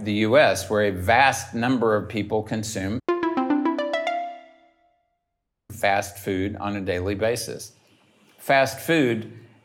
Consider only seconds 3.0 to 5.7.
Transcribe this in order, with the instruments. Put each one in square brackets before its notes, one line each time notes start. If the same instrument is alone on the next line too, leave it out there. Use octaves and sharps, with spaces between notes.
[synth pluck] F4
E4
C4
D4
E4
D5
E5
F5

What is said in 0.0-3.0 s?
the US, where a vast number of people consume